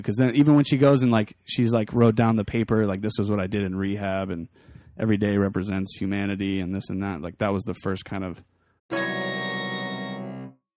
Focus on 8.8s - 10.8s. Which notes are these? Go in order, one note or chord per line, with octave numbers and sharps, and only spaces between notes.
C2 B2 D#3 F#3 E4 C#5 C#6 A#6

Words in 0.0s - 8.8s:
Because then even when she goes and like she's like wrote down the paper, like this was what I did in rehab, and every day represents humanity and this and that. Like that was the first kind of